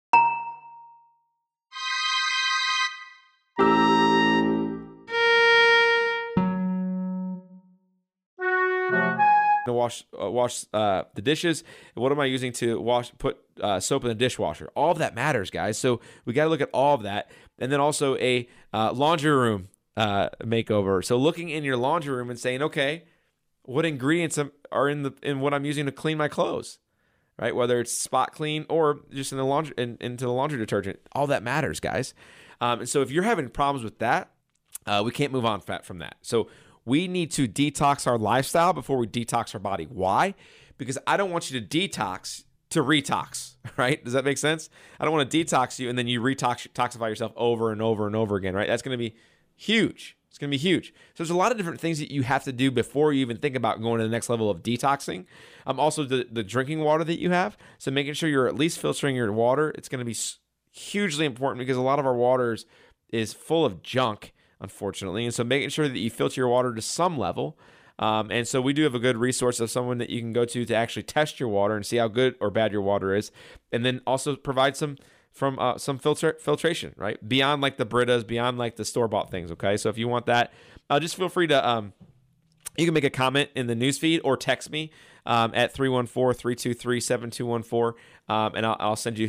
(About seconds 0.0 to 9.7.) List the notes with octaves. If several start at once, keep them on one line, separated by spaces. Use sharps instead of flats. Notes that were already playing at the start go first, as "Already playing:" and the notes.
A#5
C6 D#6 G6 B6
A1 G4 A#5 E6
A#4
F#3
F#4
C3 F3 F#3 A3 F#4
G#5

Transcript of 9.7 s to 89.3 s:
to wash uh, wash uh, the dishes? what am I using to wash put uh, soap in the dishwasher? All of that matters, guys. So we got to look at all of that, and then also a uh, laundry room uh, makeover. So looking in your laundry room and saying, okay, what ingredients are in the in what I'm using to clean my clothes? Right? Whether it's spot clean or just in the laundry in, into the laundry detergent, all that matters, guys. Um, and so if you're having problems with that, uh, we can't move on fat from that. So we need to detox our lifestyle before we detox our body. Why? Because I don't want you to detox to retox, right? Does that make sense? I don't want to detox you and then you retox toxify yourself over and over and over again, right? That's going to be huge, It's going to be huge. So there's a lot of different things that you have to do before you even think about going to the next level of detoxing. Um, also the the drinking water that you have. So making sure you're at least filtering your water. It's going to be hugely important because a lot of our waters is full of junk, unfortunately. And so making sure that you filter your water to some level. Um, and so we do have a good resource of someone that you can go to to actually test your water and see how good or bad your water is, and then also provide some from uh, some filter filtration, right? Beyond like the Britas, beyond like the store bought things. Okay, so if you want that, uh, just feel free to um, you can make a comment in the newsfeed or text me um, at 314-323-7214 um, and I'll, I'll, send you